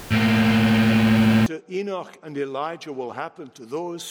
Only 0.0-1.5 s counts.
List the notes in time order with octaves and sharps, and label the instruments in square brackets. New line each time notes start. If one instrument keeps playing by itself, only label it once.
[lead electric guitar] A2 A#3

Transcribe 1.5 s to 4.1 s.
to Enoch and Elijah will happen to those